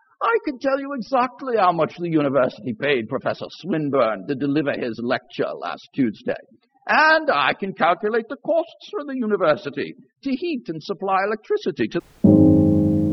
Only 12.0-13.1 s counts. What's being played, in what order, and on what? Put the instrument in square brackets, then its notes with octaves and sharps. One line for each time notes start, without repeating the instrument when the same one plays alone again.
[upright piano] G#1 F#2 D#3 G#3 C4